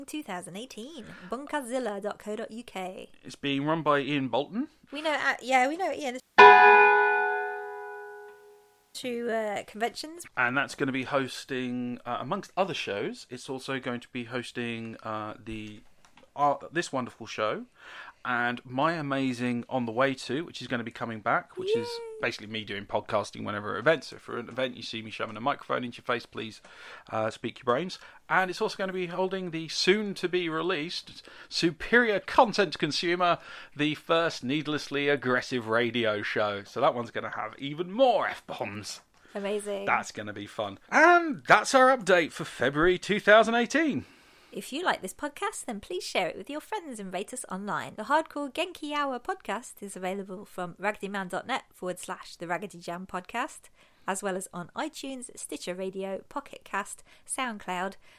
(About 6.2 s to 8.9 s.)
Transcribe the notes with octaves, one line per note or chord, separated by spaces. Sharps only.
G#4 B4 F#5 A5